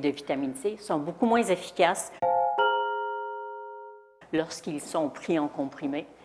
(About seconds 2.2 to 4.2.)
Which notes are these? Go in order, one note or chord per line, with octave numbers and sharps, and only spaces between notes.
C5 F5 G#5 A5
G#4 C5 A#5 F6 F#7